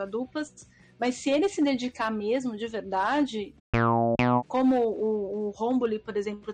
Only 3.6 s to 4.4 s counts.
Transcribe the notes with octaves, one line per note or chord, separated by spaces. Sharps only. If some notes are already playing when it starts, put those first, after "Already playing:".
A#2
B2